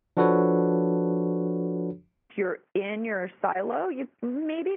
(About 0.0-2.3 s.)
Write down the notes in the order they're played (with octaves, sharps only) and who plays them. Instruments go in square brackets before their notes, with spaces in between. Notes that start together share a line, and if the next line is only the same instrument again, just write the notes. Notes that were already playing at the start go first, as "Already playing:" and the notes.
[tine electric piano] F3 D4 F#4 A4 B4 C#5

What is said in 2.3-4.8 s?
you're in your silo, you maybe